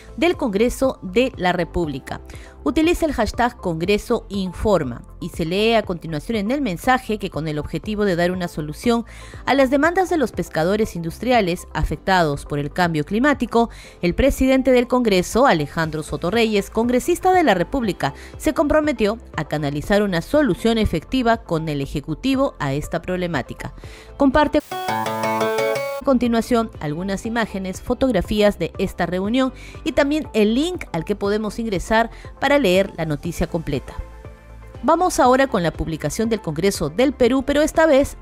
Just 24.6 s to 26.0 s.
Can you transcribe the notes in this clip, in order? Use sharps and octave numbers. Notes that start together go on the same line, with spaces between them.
F#4
A2
A2
A3
A3
C#4
C#4